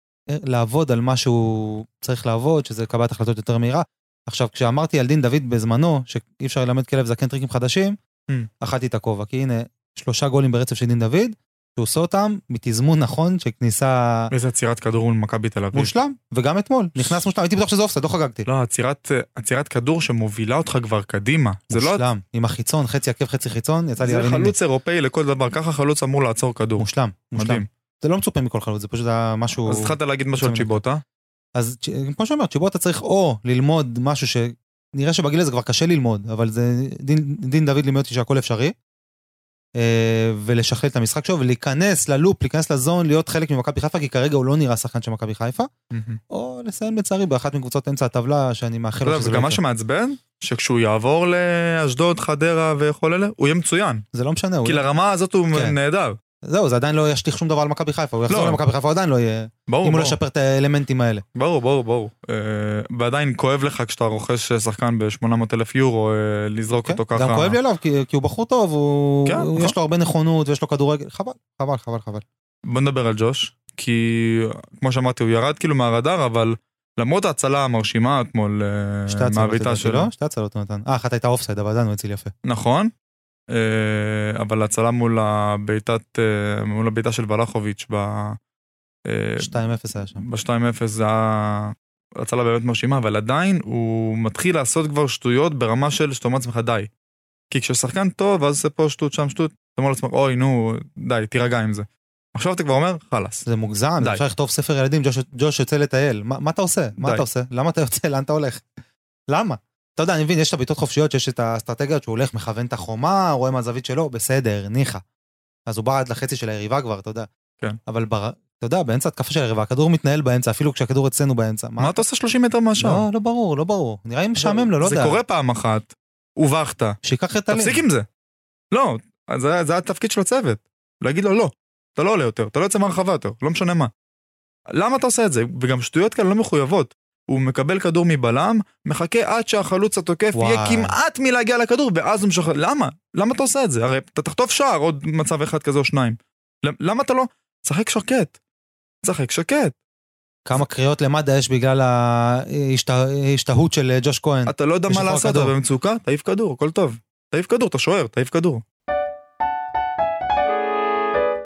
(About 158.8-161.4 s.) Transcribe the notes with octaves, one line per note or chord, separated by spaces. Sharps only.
D5 F#5
F#5 A5
F#5 A5
E5 G#5
F#5
G#5
D5 F#5
A3 C#4 E4 G#4
B4 D5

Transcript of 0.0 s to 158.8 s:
אה, לעבוד על מה שהוא צריך לעבוד, שזה קבלת החלטות יותר מהירה. עכשיו, כשאמרתי על דין דוד בזמנו, שאי אפשר ללמד כלב זקן טריקים חדשים, Mm. אכלתי את הכובע, כי הנה, שלושה גולים ברצף של דין דוד, שהוא עושה אותם מתזמון נכון של כניסה איזה עצירת כדור מול מכבי תל אביב. מושלם, וגם אתמול, נכנס מושלם, הייתי בטוח שזה אופסט, לא חגגתי. לא, עצירת, עצירת כדור שמובילה אותך כבר קדימה. לא... מושלם, עם החיצון, חצי עקב, חצי חיצון, יצא לי זה. חלוץ אירופאי לכל דבר, ככה חלוץ אמור לעצור כדור. מושלם, מושלם. זה לא מצופה מכל חלוץ, זה פשוט היה משהו... אז התחלת להגיד משהו על צ'יבוטה. אז כמו שאומר, צ'יבוטה צריך או ללמוד משהו שנראה שבגיל הזה כבר קשה ללמוד, אבל זה דין, דין דוד לימד אותי שהכל אפשרי. אה, ולשכלל את המשחק שלו ולהיכנס ללופ, להיכנס לזון, להיות חלק ממכבי חיפה, כי כרגע הוא לא נראה שחקן של מכבי חיפה, או לסיים לצערי באחת מקבוצות אמצע הטבלה שאני מאחל לו שזה לא מה. שמעצבן, שכשהוא יעבור לאשדוד, חדרה וכל אלה, הוא יהיה מצוין. זה לא משנה, כי לרמה הזאת הוא כן. נהדר. זהו, זה עדיין לא ישליך שום דבר על מכבי חיפה, הוא יחזור לא. למכבי חיפה, עדיין לא יהיה, ברור, אם הוא לא. ישפר את האלמנטים האלה. ברור, ברור, ברור. אה, ועדיין כואב לך כשאתה רוכש שחקן ב-800 אלף יורו, אה, לזרוק כן? אותו ככה. גם כואב לי עליו, כי הוא בחור טוב, כן, נכון. יש לו הרבה נכונות ויש לו כדורגל, חבל, חבל, חבל, חבל. בוא נדבר על ג'וש, כי כמו שאמרתי, הוא ירד כאילו מהרדאר, אבל למרות ההצלה המרשימה אתמול אה, מהבעיטה לדעתי, שלו, לא? שתי הצלות הוא נתן. אה, אחת הייתה אופסייד, אבל עדיין הוא הציל יפה. נכון, אה, אבל הצלה מול הבעיטת, אה, מול הבעיטה של ולחוביץ' ב... אה, 2-0 היה שם. ב-2-0 זה היה הצלה באמת מרשימה, אבל עדיין הוא מתחיל לעשות כבר שטויות ברמה של שאתה אומר לעצמך די. כי כששחקן טוב, אז זה פה שטות, שם שטות, אתה אומר לעצמך, אוי, נו, די, תירגע עם זה. עכשיו אתה כבר אומר, חלאס. זה מוגזם, די. אפשר לכתוב ספר ילדים, ג'וש- ג'וש יוצא לטייל. מה מה אתה עושה? מה די. אתה עושה? למה אתה יוצא? לאן אתה הולך? למה? אתה יודע, אני מבין, יש את הבעיטות חופשיות, שיש את האסטרטגיות שהוא הולך, מכוון את החומה, רואה מהזווית שלו, בסדר, ניחא. אז הוא בא עד לחצי של היריבה כבר, אתה יודע. כן. אבל בר... אתה יודע, באמצע התקפה של היריבה, הכדור מתנהל באמצע, אפילו כשהכדור אצלנו באמצע. מה אתה עושה 30 מטר מהשאר? לא, לא ברור, לא ברור. נראה לי משעמם לו, לא זה יודע. קורה פעם אחת, הובכת, שיקח את הלין. תפסיק עם זה. לא, זה זה התפקיד של הצוות. להגיד לו לא, אתה לא עולה יותר, אתה לא יוצא מהרחבה יותר, לא משנה מה. למה אתה עושה את זה? וגם שטויות כאלה לא מחויבות. הוא מקבל כדור מבלם, מחכה עד שהחלוץ התוקף וואי. יהיה כמעט מלהגיע לכדור, ואז הוא משחרר. למה? למה אתה עושה את זה? הרי אתה תחטוף שער עוד מצב אחד כזה או שניים. למ- למה אתה לא? שחק שקט. שחק שקט. כמה קריאות למד"א יש בגלל ההשתה- ההשתהות של ג'וש כהן. אתה לא יודע מה לעשות. אתה במצוקה, תעיף כדור, הכל טוב. תעיף כדור, אתה שוער, תעיף כדור.